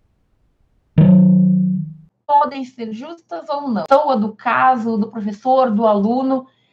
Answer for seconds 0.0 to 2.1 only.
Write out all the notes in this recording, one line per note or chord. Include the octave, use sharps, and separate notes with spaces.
D#3 F#3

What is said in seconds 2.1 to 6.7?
podem ser justas ou não. Pessoa do caso, do professor, do aluno.